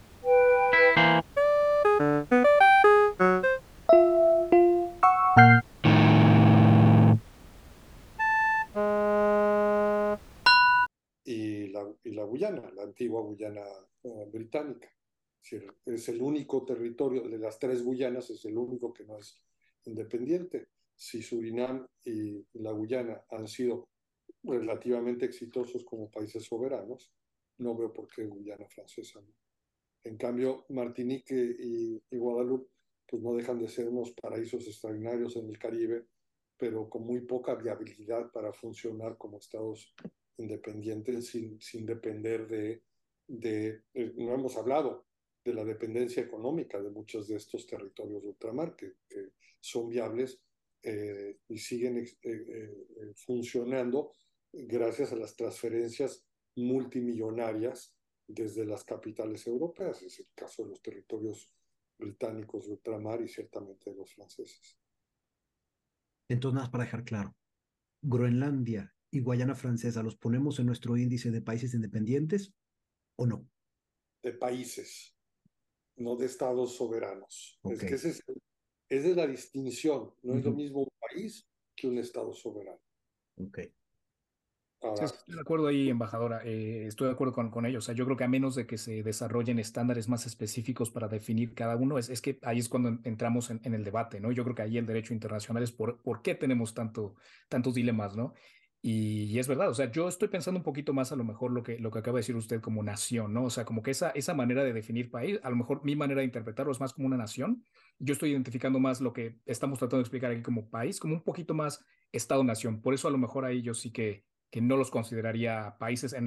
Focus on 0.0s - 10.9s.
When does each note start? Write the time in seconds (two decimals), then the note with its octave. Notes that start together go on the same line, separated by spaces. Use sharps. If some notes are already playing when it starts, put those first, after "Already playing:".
0.23 B4 G5
0.73 E4
0.97 E3 A#3 C5
1.37 D5
1.85 G#4
1.99 D3
2.31 B3
2.44 D5
2.60 G5
2.84 G#4
3.20 F#3
3.43 C5
3.89 F4 E5
4.52 F4
5.03 F#5 C#6 E6
5.36 A#2 A#3 F#5 F6 G6 C7
5.85 A2 D#3
8.19 A5
8.75 G#3
10.46 B5 F#6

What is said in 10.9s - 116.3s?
y la, y la Guyana, la antigua Guyana británica es el único territorio de las tres Guyanas, es el único que no es independiente. Si Surinam y la Guyana han sido relativamente exitosos como países soberanos, no veo por qué Guyana francesa no. En cambio, Martinique y, y, Guadalupe pues no dejan de ser unos paraísos extraordinarios en el Caribe, pero con muy poca viabilidad para funcionar como estados independientes sin, sin depender de, de, eh, no hemos hablado, de la dependencia económica de muchos de estos territorios de ultramar que, son viables eh, y siguen eh, eh, funcionando gracias a las transferencias multimillonarias desde las capitales europeas. Es el caso de los territorios británicos de ultramar y ciertamente de los franceses. Entonces, nada para dejar claro, Groenlandia y Guayana Francesa, ¿los ponemos en nuestro índice de países independientes o no? De países no de estados soberanos. Es que esa es, la distinción. No es lo mismo un país que un estado soberano. Ok. estoy de acuerdo ahí, embajadora. Eh, estoy de acuerdo con, con ellos. O sea, yo creo que a menos de que se desarrollen estándares más específicos para definir cada uno, es, es que ahí es cuando entramos en, el debate, ¿no? Yo creo que ahí el derecho internacional es por, por qué tenemos tanto, tantos dilemas, ¿no? Y, es verdad, o sea, yo estoy pensando un poquito más a lo mejor lo que, lo que acaba de decir usted como nación, ¿no? O sea, como que esa, esa manera de definir país, a lo mejor mi manera de interpretarlo es más como una nación. Yo estoy identificando más lo que estamos tratando de explicar aquí como país, como un poquito más Estado-nación. Por eso a lo mejor ahí yo sí que, que no los consideraría países en